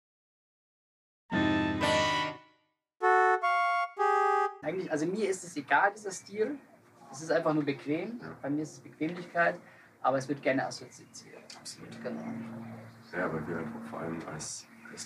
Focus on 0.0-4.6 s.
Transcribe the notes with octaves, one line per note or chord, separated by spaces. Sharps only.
F2 G#2 C3 D#4 E4 A5 A6
D#3 D4 F#4 B5
F#4 A4
F5 C#6
G4 G#4